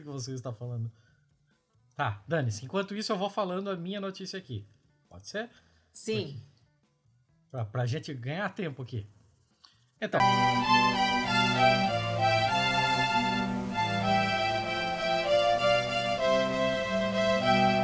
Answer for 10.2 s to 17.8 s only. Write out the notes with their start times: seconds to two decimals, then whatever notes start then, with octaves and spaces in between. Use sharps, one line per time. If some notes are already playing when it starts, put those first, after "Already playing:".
Already playing: B2 G3 G5 B5
10.66 B2 G3 A5 C6
10.97 G5 B5
11.28 B2 G3 F5 A5
11.59 E5 G5
11.89 A2 F3 D5 F5
12.20 E5 G5
12.51 C3 G3 F5 A5
13.12 B2 G3
13.74 A2 E3 G3 F5 A5
14.05 E5 G5
14.36 A2 F3
14.67 E5 G5
14.97 A2 F3 E5 G5
15.28 D5 F5
15.59 B2 G3 D5 F5
15.90 D5 F5
16.21 C3 G3 C5 E5
16.52 C5 E5
16.82 A2 G3
17.13 C5 E5
17.44 B2 G3 E5 G5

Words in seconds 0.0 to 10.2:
que você está falando. Tá, dane-se. Enquanto isso, eu vou falando a minha notícia aqui. Pode ser? Sim. Pra, pra gente ganhar tempo aqui. Então,